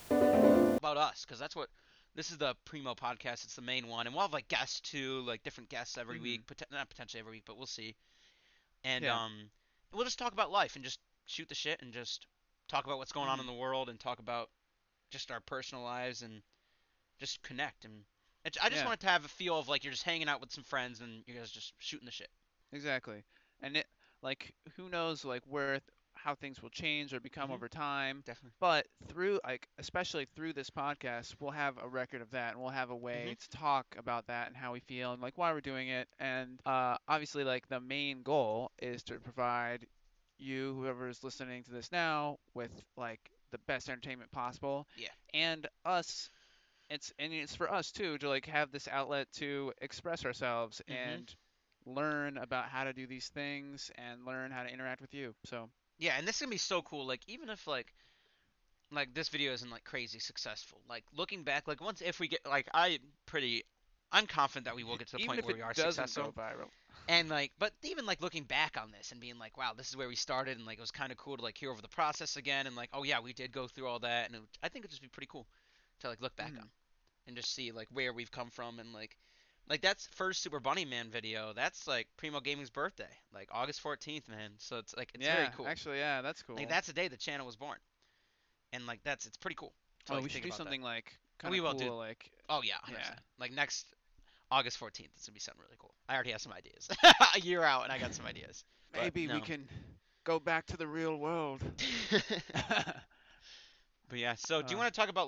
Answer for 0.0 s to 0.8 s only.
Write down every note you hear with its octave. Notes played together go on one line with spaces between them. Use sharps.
B3 D4
B3 D4
A3 C4
B3 D4
D4 F4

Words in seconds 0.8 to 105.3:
about us, because that's what this is the Primo podcast. It's the main one, and we'll have like guests too, like different guests every Mhm. week. Pot- not potentially every week, but we'll see. And Yeah. um, we'll just talk about life and just shoot the shit and just talk about what's going on Mhm. in the world and talk about just our personal lives and just connect and I just Yeah. want to have a feel of like you're just hanging out with some friends and you guys just shooting the shit. Exactly. And it like who knows like where th- how things will change or become Mhm. over time. Definitely. But through like especially through this podcast, we'll have a record of that and we'll have a way to talk about that and how we feel and like why we're doing it. And uh obviously like the main goal is to provide you whoever is listening to this now with like the best entertainment possible. Yeah. And us it's and it's for us too to like have this outlet to express ourselves Mhm. and learn about how to do these things and learn how to interact with you. So Yeah, and this is gonna be so cool. Like even if like like this video isn't like crazy successful, like looking back, like once if we get like I pretty I'm confident that we will get to the even point where we are successful. go viral, And like, but even like looking back on this and being like, wow, this is where we started, and like it was kind of cool to like hear over the process again, and like, oh yeah, we did go through all that, and it, I think it'd just be pretty cool to like look back Mhm. on and just see like where we've come from, and like, like that's first Super Bunny Man video. That's like Primo Gaming's birthday, like August 14th, man. So it's like it's yeah, very cool. actually, yeah, that's cool. Like that's the day the channel was born, and like that's it's pretty cool. oh, like, we should do about that. something like kind We of will cool, do- like Oh yeah, 100%. Yeah. Like next August 14th, it's gonna be something really cool. I already have some ideas. a year out, and I got some ideas. Maybe we can go back to the real world. But yeah, so do you Uh. want to talk about